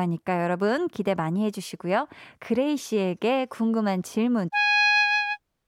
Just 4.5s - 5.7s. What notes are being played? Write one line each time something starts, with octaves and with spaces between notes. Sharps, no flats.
G#5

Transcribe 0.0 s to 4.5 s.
하니까 여러분 기대 많이 해주시고요. 그레이 씨에게 궁금한 질문